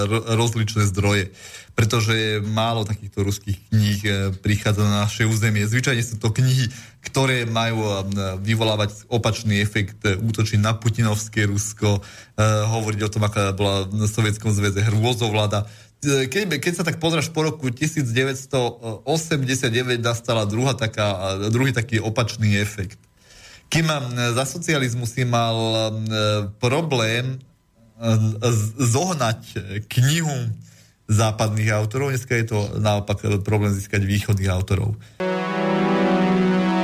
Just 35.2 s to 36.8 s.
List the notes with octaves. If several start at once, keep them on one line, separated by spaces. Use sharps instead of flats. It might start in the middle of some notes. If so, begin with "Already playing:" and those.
Already playing: E3 F#3
G3
B3
F#3
E4